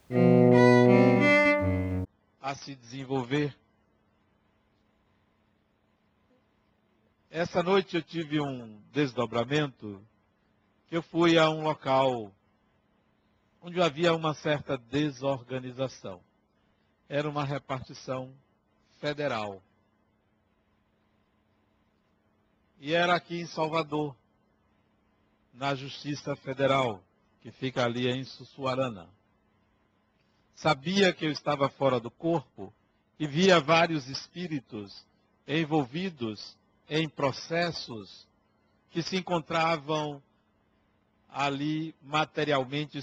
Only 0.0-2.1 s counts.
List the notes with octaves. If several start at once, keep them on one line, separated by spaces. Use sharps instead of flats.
B2 F3
B4
G3 C4
D4
F#2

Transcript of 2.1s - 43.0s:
a se desenvolver. Essa noite eu tive um desdobramento que eu fui a um local onde havia uma certa desorganização. Era uma repartição federal. E era aqui em Salvador na Justiça Federal, que fica ali em Sussuarana. Sabia que eu estava fora do corpo e via vários espíritos envolvidos em processos que se encontravam ali materialmente